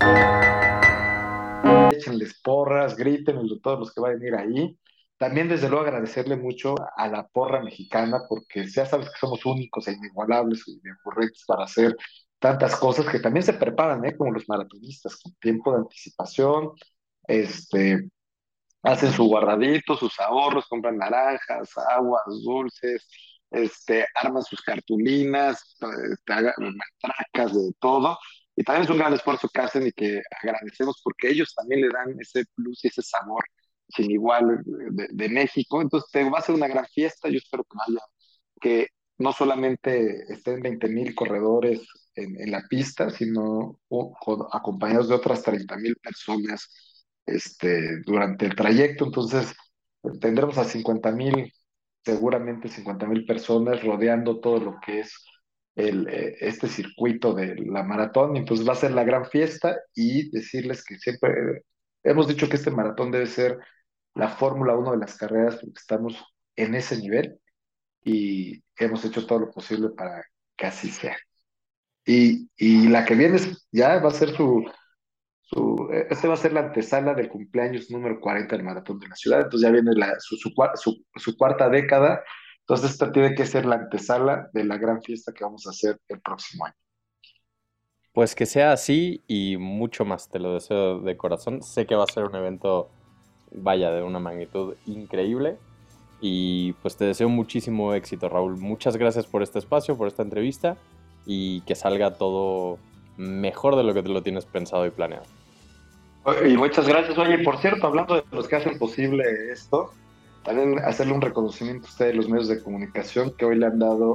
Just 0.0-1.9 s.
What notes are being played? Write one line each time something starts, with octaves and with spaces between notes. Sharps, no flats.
G#2 G#3 B3 A6
B6
A6
B6
B6
B6
C#3 G#3 B3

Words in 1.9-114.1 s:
Échenles porras, griten todos los que van a venir ahí. También, desde luego, agradecerle mucho a la porra mexicana, porque ya sabes que somos únicos e inigualables y correctos para hacer tantas cosas que también se preparan, ¿eh? como los maratonistas, con tiempo de anticipación, este, hacen su guardadito, sus ahorros, compran naranjas, aguas, dulces, este, arman sus cartulinas, este, matracas, de todo. Y también es un gran esfuerzo que hacen y que agradecemos porque ellos también le dan ese plus y ese sabor sin igual de, México. Entonces, te va a ser una gran fiesta. Yo espero que vaya, que no solamente estén 20 mil corredores en, en, la pista, sino acompañados de otras 30 mil personas este, durante el trayecto. Entonces, tendremos a 50 mil, seguramente 50 mil personas rodeando todo lo que es el, eh, este circuito de la maratón. Entonces, va a ser la gran fiesta y decirles que siempre hemos dicho que este maratón debe ser la Fórmula 1 de las carreras porque estamos en ese nivel y hemos hecho todo lo posible para que así sea. Y, y la que viene ya va a ser su, este va a ser la antesala del cumpleaños número 40 del Maratón de la Ciudad, entonces ya viene la, su, su, cuarta década, entonces esta tiene que ser la antesala de la gran fiesta que vamos a hacer el próximo año. Pues que sea así y mucho más, te lo deseo de corazón. Sé que va a ser un evento, vaya, de una magnitud increíble. Y pues te deseo muchísimo éxito, Raúl. Muchas gracias por este espacio, por esta entrevista y que salga todo mejor de lo que te lo tienes pensado y planeado. Y muchas gracias. Oye, por cierto, hablando de los que hacen posible esto, también hacerle un reconocimiento a ustedes, los medios de comunicación, que hoy le han dado